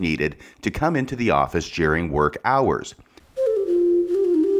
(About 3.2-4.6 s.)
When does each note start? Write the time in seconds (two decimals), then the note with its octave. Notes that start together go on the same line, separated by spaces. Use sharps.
3.37 C5
3.47 A4
3.56 G4
3.66 F4
4.07 F4
4.15 G4
4.25 F4
4.34 D#4
4.44 G4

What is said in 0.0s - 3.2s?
needed to come into the office during work hours.